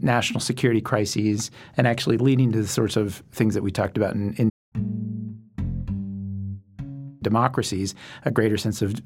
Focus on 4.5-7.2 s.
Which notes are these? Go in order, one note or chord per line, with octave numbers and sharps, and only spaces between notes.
A2 G3
F1 F2
G2
C#3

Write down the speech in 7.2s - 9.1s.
democracies a greater sense of